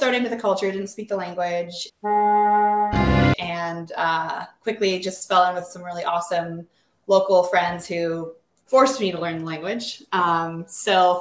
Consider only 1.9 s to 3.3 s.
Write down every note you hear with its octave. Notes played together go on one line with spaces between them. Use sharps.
G#3
C2 F#2 C3 D4 F4 B4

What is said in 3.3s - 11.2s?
and uh, quickly just fell in with some really awesome local friends who forced me to learn the language. Um, so,